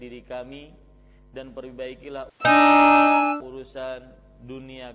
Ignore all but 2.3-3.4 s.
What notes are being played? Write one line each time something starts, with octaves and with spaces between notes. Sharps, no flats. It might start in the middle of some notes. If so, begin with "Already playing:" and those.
D4 D#4 G#5 E6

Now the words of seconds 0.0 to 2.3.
diri kami dan perbaikilah